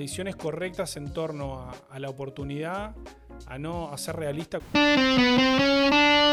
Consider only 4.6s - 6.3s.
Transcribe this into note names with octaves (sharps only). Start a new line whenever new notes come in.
D4
C4
B3
C4
C#4
D4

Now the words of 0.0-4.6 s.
decisiones correctas en torno a, la oportunidad, a no a ser realista